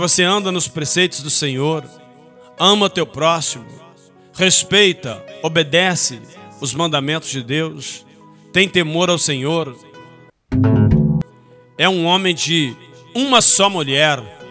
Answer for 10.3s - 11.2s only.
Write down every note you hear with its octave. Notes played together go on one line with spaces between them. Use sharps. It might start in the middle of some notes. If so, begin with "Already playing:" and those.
G#2 C3
A2
D2 G#2
D2 E3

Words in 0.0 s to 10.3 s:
você anda nos preceitos do Senhor, ama teu próximo, respeita, obedece os mandamentos de Deus, tem temor ao Senhor,